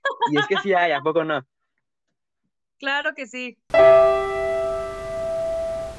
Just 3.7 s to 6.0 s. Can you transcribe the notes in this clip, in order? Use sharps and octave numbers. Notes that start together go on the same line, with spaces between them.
G4 E5